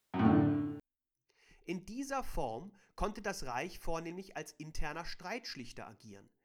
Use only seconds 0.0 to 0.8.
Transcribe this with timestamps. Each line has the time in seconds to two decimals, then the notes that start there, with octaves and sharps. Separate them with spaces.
0.14 F#2
0.19 A2
0.25 D3